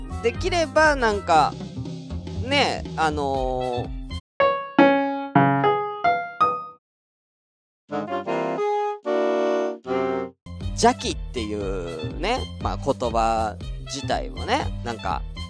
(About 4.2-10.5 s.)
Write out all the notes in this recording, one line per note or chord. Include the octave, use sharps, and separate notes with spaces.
C#5
C#4
C#3
G#4
F5
D#6
G#2 D3 D#3 G#3
G2 C#4 F4
E3 G3 A#3 C4 F4
G#4
A#3 D4 E4 F#4
F#2 C3 C4 G4 A#4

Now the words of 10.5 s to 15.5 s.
邪気っていうね、まあ、言葉自体もね、なんか、